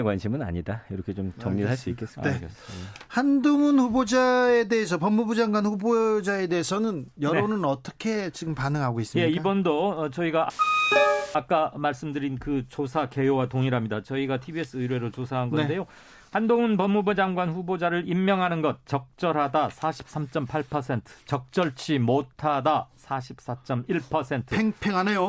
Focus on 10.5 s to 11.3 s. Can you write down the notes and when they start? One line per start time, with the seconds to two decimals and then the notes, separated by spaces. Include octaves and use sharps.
10.60 D#6
10.91 G#4 D5